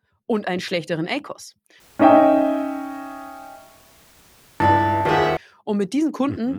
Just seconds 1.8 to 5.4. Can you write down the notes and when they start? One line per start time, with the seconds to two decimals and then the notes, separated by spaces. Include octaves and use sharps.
1.99 C#4 D#4 D#5 E5 G5
4.60 C#2 G2 E4 B4 A5
5.05 D#2 F4 G4 G#4 C5 E5 F#5